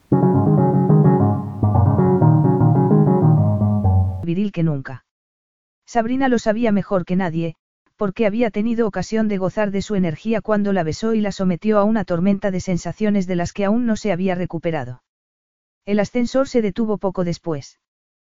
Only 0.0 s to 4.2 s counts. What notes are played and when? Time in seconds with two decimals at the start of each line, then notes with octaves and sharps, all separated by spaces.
0.12 C#3 F#3
0.23 C#3 F#3
0.34 G#2 C#3
0.46 D#3 G#3
0.58 C#3 F#3
0.73 C#3 F#3
0.89 D#3 G#3
1.04 C#3 F#3
1.20 G#2 C#3
1.63 G#2
1.74 F#2 A#2
1.86 G#2 C#3
1.98 C#3 F#3
2.21 A#2 D#3
2.44 C#3 F#3
2.60 A#2 D#3
2.75 C#3 F#3
2.91 D#3 G#3
3.06 C#3 F#3
3.22 A#2 D#3
3.38 G#2
3.61 G#2
3.84 F#2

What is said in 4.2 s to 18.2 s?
viril que nunca. Sabrina lo sabía mejor que nadie, porque había tenido ocasión de gozar de su energía cuando la besó y la sometió a una tormenta de sensaciones de las que aún no se había recuperado. El ascensor se detuvo poco después.